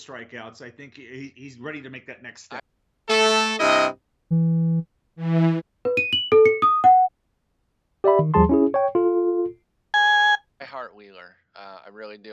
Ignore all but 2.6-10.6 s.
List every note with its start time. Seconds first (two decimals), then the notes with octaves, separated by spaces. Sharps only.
3.09 A3 A4
3.60 G2 C3 E4 D#5
4.31 E3
5.16 E3
5.85 B4
5.97 D#7
6.13 F#7
6.32 A4
6.45 C#7
6.62 D#6
6.84 F#5
8.04 G4 D5 E5 B5
8.19 D#3
8.34 D#2 F3 G3 G#4 A5 C6
8.49 C#4 E4 G#4
8.74 C#5 G5
8.95 F4 A4
9.94 G#5